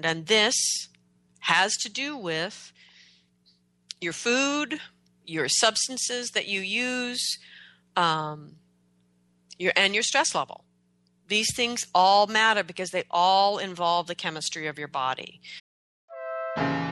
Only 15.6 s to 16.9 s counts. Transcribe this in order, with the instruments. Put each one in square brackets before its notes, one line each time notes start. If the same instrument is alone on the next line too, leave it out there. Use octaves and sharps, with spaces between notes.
[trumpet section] C5 E5
[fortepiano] D#2 A#2 C#3 [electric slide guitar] E3 G#5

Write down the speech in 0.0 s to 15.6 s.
And this has to do with your food, your substances that you use, um, your and your stress level. These things all matter because they all involve the chemistry of your body.